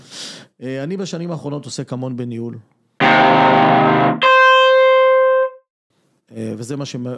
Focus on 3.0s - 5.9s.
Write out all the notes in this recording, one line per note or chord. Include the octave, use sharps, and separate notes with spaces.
D#2 C3
C5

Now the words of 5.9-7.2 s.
אה, וזה מה, ש...